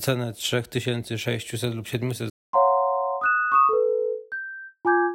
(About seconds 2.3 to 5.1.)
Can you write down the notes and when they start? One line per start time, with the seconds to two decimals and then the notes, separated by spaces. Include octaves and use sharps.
2.53 C#5 F5 F#5 A#5 C6
3.21 D#6 F#6 E7
3.52 C#6 D#6 E7
3.69 A4 B4
4.32 G6
4.85 F4 G#5 D6 G6 G#6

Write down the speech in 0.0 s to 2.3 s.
cenę 3600 lub 700